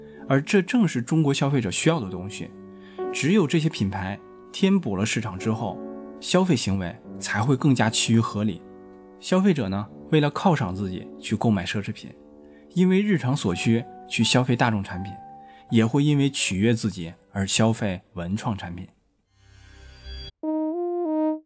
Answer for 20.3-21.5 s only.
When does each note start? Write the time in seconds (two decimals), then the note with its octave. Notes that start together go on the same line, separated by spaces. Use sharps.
20.43 D#4
20.74 F4
21.05 D#4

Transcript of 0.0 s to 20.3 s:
而这正是中国消费者需要的东西。只有这些品牌填补了市场之后，消费行为才会更加趋于合理。消费者呢，为了犒赏自己去购买奢侈品，因为日常所需去消费大众产品，也会因为取悦自己而消费文创产品。